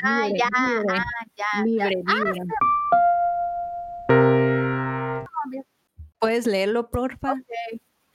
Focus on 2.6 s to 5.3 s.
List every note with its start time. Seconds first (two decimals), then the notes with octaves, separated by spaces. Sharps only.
2.61 D6
2.92 F5
4.09 C3 A#4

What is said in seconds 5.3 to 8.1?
obvio. ¿Puedes leerlo, porfa?